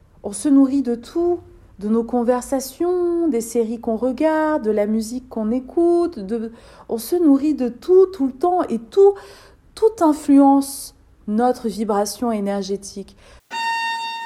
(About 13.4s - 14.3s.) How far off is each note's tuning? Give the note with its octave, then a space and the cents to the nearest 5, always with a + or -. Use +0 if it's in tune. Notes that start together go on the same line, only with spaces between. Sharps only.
A#5 -30